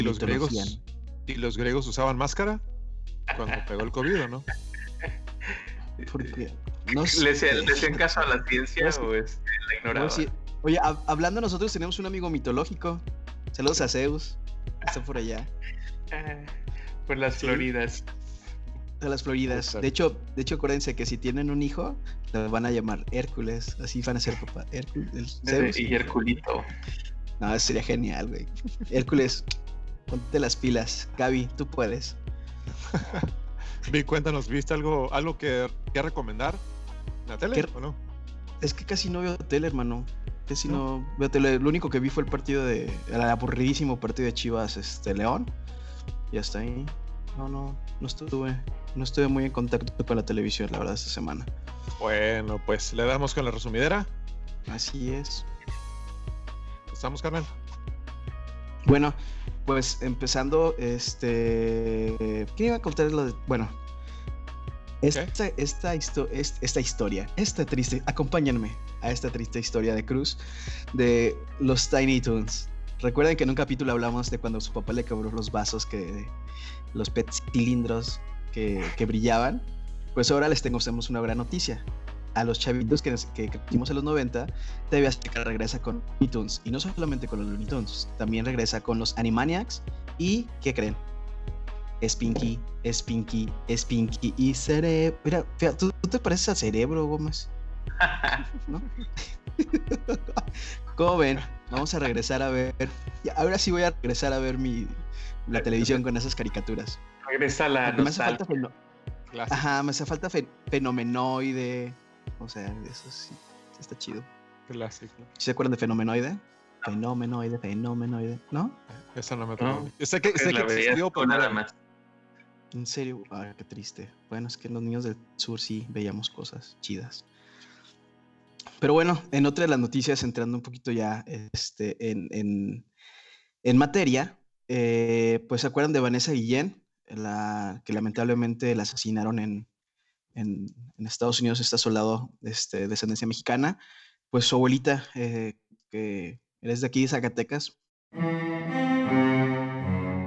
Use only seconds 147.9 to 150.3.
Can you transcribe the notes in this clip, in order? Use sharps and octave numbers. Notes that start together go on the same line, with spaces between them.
E3
C4
C3
F#2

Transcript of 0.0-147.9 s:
los griegos? ¿Y los griegos usaban máscara? Cuando pegó el COVID, ¿o no? Porque no sé. ¿Le, hacían caso a la ciencia o este, la ignoraban? Oye, hablando nosotros tenemos un amigo mitológico. Saludos a Zeus. Está por allá. por las Floridas. De las Floridas. De hecho, de hecho, acuérdense que si tienen un hijo, lo van a llamar Hércules. Así van a ser papá. Hércules. Y Hérculito. No, sería genial, güey. Hércules, ponte las pilas. Gaby, tú puedes. Vi, cuéntanos, ¿viste algo, algo que, que recomendar? ¿La tele o no? Es que casi no veo tele, hermano. Casi no, veo tele. Lo único que vi fue el partido de. El aburridísimo partido de Chivas este, León. Y hasta ahí. No, no, no estuve. No estuve muy en contacto con la televisión, la verdad, esta semana. Bueno, pues le damos con la resumidera. Así es. ¿Estamos, carnal? Bueno, pues empezando, este. ¿Qué iba a contar? Lo de, bueno, esta, esta, esta historia, esta triste, acompáñenme a esta triste historia de Cruz de los Tiny Toons. Recuerden que en un capítulo hablamos de cuando su papá le quebró los vasos que los pet cilindros que, que brillaban. Pues ahora les tengo una gran noticia a los chavitos que, que crecimos en los 90, TV que regresa con Looney Tunes. Y no solamente con los Looney Tunes, también regresa con los Animaniacs. ¿Y qué creen? Spinky, Spinky, Spinky y Cerebro. Mira, ¿tú, te pareces a Cerebro, Gómez? ¿No? ¿Cómo ven? Vamos a regresar a ver. Ahora sí voy a regresar a ver mi, la televisión con esas caricaturas. Regresa la me hace falta Ajá, me hace falta fenomenoide. O sea, eso sí, está chido. Clásico. ¿Se acuerdan de Fenomenoide? Fenomenoide, Fenomenoide, ¿no? Eso no me acuerdo. sé que, sé que existió, pero nada más. En serio, ay, qué triste. Bueno, es que los niños del sur sí veíamos cosas chidas. Pero bueno, en otra de las noticias, entrando un poquito ya este, en, en, en materia, eh, pues se acuerdan de Vanessa Guillén, la, que lamentablemente la asesinaron en, en, Estados Unidos está soldado este, de descendencia mexicana, pues su abuelita, eh, que es de aquí de Zacatecas,